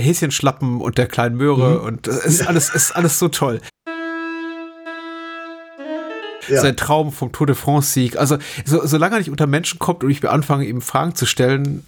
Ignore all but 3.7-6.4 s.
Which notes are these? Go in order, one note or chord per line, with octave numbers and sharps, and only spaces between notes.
E4
E4
C#4
D#4
E4
A4
G#4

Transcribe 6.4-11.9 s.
Ja. Sein Traum vom Tour de France-Sieg. Also, so, solange er nicht unter Menschen kommt und ich anfange, ihm Fragen zu stellen,